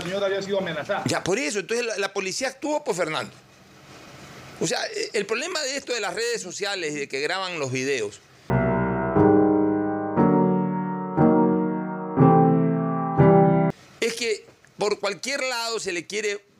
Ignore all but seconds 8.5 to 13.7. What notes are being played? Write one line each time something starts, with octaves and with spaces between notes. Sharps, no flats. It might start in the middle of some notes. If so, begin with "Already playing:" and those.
Already playing: C2 B2 F#3 A#3
G#2 D#3 G3
D3 F#3 A#3
D#3 F#3 A#3
C3 E3 A3 C4
C3 E3 G3